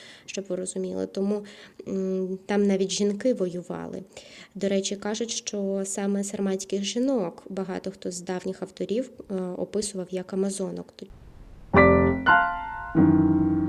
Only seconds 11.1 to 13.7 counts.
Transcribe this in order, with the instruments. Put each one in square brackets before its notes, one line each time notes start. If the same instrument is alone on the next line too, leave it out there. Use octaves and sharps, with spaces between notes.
[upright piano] F1 G3 D5 D6 B6
F5 A5 A#5 C6 F6 F#6
F#2 D#3 E3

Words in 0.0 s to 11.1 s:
щоб ви розуміли. Тому там навіть жінки воювали. До речі, кажуть, що саме сарматських жінок багато хто з давніх авторів е, описував як амазонок